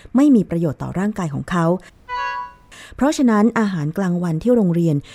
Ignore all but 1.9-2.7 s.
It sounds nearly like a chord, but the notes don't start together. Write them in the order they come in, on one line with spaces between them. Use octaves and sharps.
B4 B5 C#5